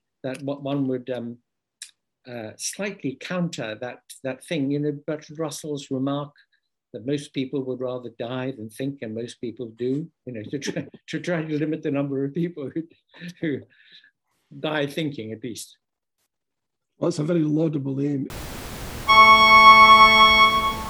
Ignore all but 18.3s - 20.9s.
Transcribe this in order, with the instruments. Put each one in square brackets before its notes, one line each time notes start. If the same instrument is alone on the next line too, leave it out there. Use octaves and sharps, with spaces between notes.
[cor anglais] A3 [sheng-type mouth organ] C#6